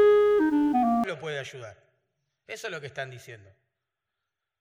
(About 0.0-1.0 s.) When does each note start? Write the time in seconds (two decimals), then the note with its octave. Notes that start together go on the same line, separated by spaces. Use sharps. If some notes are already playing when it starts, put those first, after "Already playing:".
Already playing: G#4
0.40 D#4
0.51 D4
0.73 B3
0.84 A#3